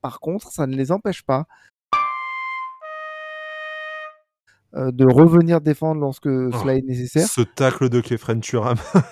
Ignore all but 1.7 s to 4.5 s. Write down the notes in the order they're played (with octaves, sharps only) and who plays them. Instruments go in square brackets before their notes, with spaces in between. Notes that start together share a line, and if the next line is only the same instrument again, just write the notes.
[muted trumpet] C6 [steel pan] D6
[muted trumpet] D#5